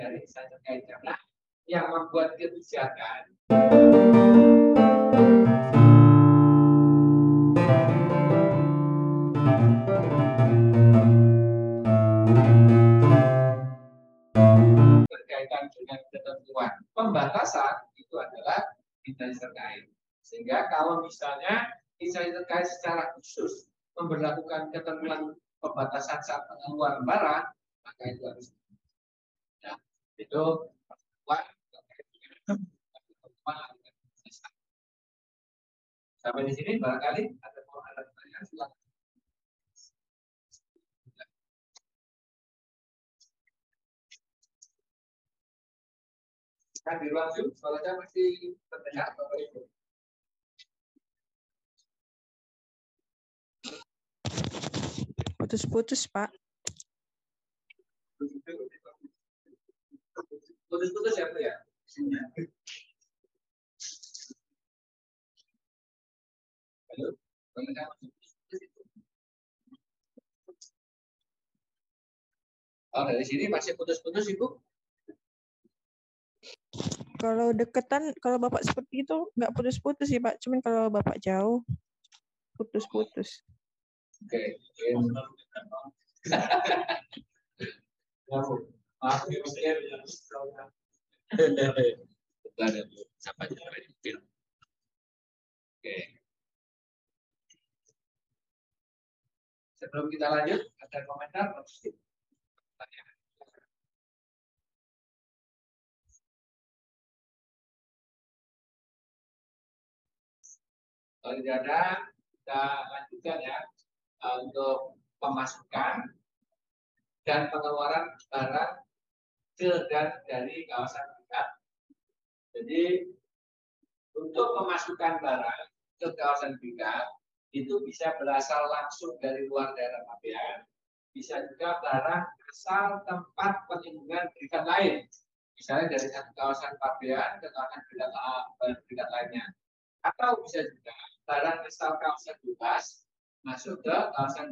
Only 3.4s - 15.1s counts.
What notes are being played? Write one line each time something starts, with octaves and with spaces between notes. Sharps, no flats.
A3 C4
A#3 D4
G3 A#3
G3 A#3
A#3 D4
A3 C4
C4
G3 A#3
C3
A#2 D3
F3
C3 E3
D3 F3
D3 F3
E3 G3
D3 F3
D3
C3
A#2
C3
G3
F3
E3
D3
C3
C3
A#2
A#2
A2
A#2
A2
A#2
C3
A#2
A#2
D3
C3
A2
A#2
A#2 D3